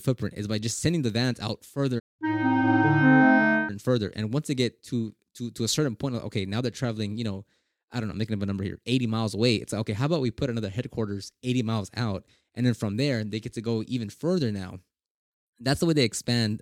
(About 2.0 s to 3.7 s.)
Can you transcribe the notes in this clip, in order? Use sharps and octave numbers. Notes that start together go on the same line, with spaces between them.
A2 D#4
C4
A2
D3
C4
A3
D3